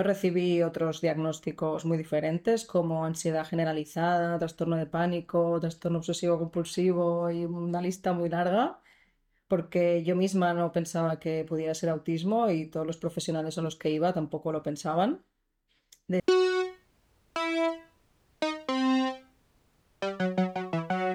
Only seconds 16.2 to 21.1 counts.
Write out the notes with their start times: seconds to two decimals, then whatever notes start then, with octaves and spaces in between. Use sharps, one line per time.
16.28 F#4
17.36 E4
18.42 D#4
18.69 C4
20.02 G3
20.20 F#3
20.38 F#3
20.55 F#3
20.73 E3
20.90 F#3